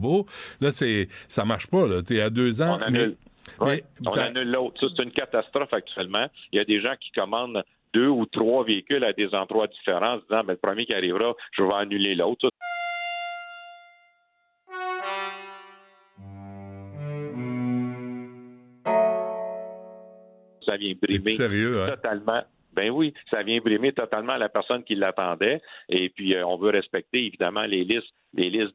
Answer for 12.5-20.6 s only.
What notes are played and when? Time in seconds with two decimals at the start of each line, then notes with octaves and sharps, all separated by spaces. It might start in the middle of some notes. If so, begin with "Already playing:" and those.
12.63 F5
14.71 F#4
15.00 G3
16.17 G2
16.96 D3
17.34 B2
18.85 F#3 A3 D#5 E5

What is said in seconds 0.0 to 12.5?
beau. Là, c'est ça marche pas. Tu es à deux ans. On on annule l'autre. c'est une catastrophe actuellement. Il y a des gens qui commandent deux ou trois véhicules à des endroits différents, en disant, ben, le premier qui arrivera, je vais annuler l'autre.